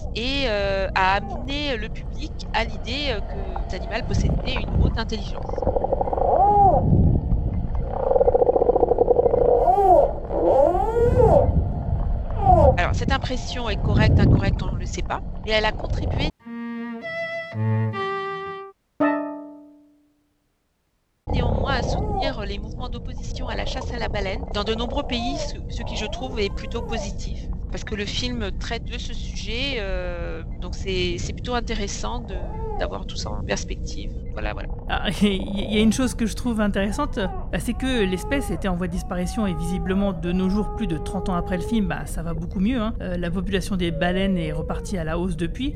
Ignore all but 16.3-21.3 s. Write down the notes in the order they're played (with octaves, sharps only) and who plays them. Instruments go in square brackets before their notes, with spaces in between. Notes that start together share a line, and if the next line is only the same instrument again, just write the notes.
[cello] A#3
E5
A2
G4
[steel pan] D4 D#5 E5 A5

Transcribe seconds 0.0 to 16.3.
et euh, a amené le public à l'idée euh, que cet animal possédait une haute intelligence. Alors, cette impression est correcte, incorrecte, on ne le sait pas, mais elle a contribué